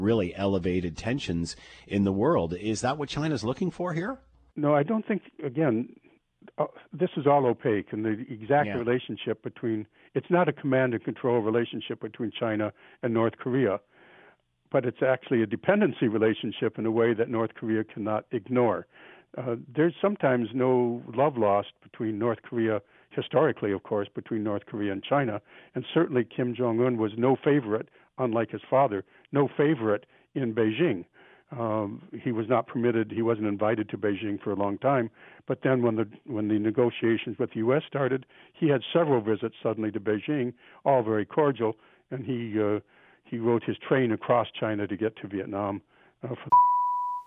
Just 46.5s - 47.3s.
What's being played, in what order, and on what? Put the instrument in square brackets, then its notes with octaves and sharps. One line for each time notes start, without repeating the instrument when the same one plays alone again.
[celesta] B5